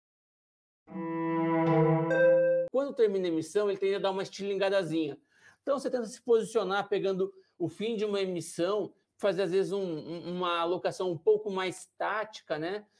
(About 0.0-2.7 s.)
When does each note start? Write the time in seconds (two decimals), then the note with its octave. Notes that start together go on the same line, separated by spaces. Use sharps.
0.92 E3
1.66 D#3
2.10 C5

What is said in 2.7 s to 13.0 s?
Quando termina a emissão, ele tende a dar uma estilingadazinha. Então você tenta se posicionar pegando o fim de uma emissão, fazer às vezes um, uma alocação um pouco mais tática, né?